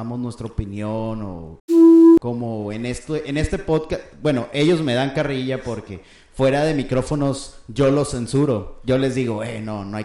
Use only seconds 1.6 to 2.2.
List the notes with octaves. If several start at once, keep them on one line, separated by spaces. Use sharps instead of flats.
E4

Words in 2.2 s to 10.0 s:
cómo en esto, en este podcast, bueno, ellos me dan carrilla porque fuera de micrófonos yo los censuro, yo les digo, eh, no, no hay